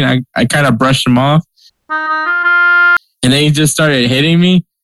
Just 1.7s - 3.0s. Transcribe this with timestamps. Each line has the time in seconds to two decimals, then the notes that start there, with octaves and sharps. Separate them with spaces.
1.90 D#4
2.08 D#4
2.26 F4
2.44 F4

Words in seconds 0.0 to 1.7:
And I I kind of brushed him off,